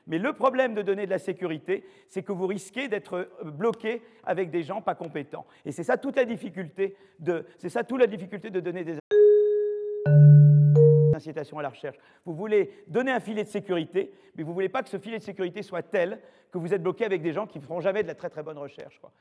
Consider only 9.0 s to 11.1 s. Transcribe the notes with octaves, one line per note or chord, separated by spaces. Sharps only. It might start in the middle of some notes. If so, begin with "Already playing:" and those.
G#4
D3
A#4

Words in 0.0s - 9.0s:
Mais le problème de donner de la sécurité, c'est que vous risquez d'être bloqué avec des gens pas compétents. Et c'est ça toute la difficulté de, c'est ça toute la difficulté de donner des